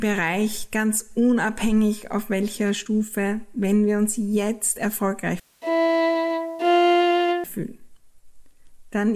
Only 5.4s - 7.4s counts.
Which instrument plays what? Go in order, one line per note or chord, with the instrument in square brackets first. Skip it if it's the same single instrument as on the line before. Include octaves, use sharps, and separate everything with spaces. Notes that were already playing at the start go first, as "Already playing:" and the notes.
[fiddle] E4
F4